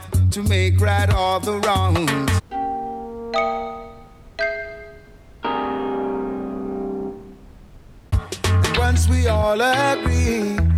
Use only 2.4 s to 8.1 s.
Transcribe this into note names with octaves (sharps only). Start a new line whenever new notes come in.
A#3 C#4 G4
D5 E5 G5 D#6 C#7
G#4 E5 G6 C7
D2 G2 C3 G3 G#4 A#4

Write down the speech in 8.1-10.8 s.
And once we all agree